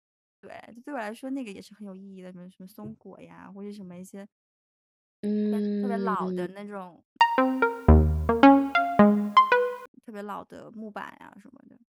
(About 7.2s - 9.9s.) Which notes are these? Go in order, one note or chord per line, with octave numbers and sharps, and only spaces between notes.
A#5
C4
A#4
D#2
A#3
C#4
F5
G#3
C6
B4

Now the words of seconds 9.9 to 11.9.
特别老的木板呀什么的。